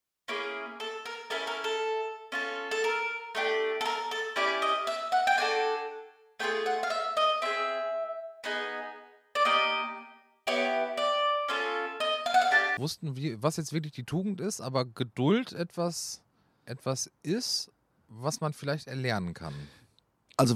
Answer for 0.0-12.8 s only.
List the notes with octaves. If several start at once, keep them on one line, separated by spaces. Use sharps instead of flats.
A#3 C#4 E4 G#4
A4
A#4
C#4 E4 A4 A#4
A#4
A4
C#4 F4 A4
A4
A#4
A3 D4 G4
A4
A#4
A4
C#4 E4 G4 D5
D#5
E5
F#5
G5
D4 F#4 A4 G#5
A3 D4 F4 G#4 G5
F#5
F5
E5
D#5
C4 F4 G#4 E5
B3 D#4 G#4
D5
A#3 D#4 G4 D#5
B3 E4 G4 C#5
D5
C#4 F4 A4
D#5
F5
F#5
F5
D4 G4 A5